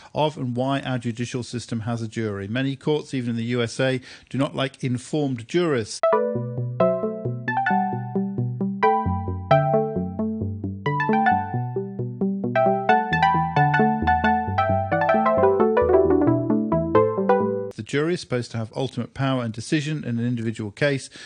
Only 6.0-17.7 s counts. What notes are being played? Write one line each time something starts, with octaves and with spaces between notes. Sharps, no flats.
E5
A3 B4 D5
B2
B2
F#3 C5 E5
A3
B2
B2 A5
G5
G3 F#5 A5
B2
G3
B2
G3
A3 G5 B5
F#2
F#2
D3 E5 G5
A3
F#2
A3
G2
G2
D3 B5
A5
A3 G5
F#5 A5
G2
B2
G3
B2
G3
B2
E5 G5
G3
A3 F#5 A5
E2 A5
G5 B5
E2
D3 F#5 A5
F#5 A5
A3
E2
F#5 A5
A3 F#5 A5
G2
E5 G5
G2
E3 D5 F#5
A5
E5 G5
A3
C5 E5
G2 C5
G4 B4
A3 F#4 A4
E2 B4 D5
F#4
E4 G4
E2
D4 F#4
D4
B2 E4
A3 D4
E2 E4
A2 A4 C5
G3
G4 B4
A2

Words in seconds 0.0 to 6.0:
of and why our judicial system has a jury. Many courts, even in the USA, do not like informed jurists.